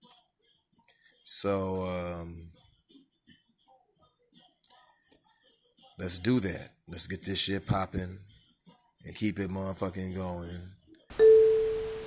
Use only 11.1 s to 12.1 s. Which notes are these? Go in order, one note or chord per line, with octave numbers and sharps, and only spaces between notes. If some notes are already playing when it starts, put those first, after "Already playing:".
A4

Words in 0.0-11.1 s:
So um let's do that. Let's get this shit popping and keep it motherfucking going